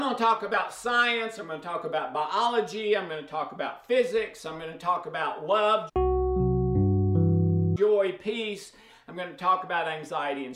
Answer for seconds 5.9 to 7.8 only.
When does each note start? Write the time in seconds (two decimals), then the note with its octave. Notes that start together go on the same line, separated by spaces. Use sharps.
5.96 C2 F#4
6.36 C3 F#3
6.75 G2
7.15 E3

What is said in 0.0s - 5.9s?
going to talk about science, I'm going to talk about biology, I'm going to talk about physics, I'm going to talk about love,